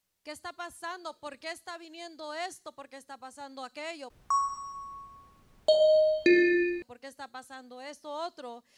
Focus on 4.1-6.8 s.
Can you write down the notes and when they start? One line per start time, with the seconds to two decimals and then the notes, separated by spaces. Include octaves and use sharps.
4.30 C#6
5.68 D#5
6.26 F4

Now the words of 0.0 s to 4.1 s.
¿Qué está pasando? ¿Por qué está viniendo esto? ¿Por qué está pasando aquello?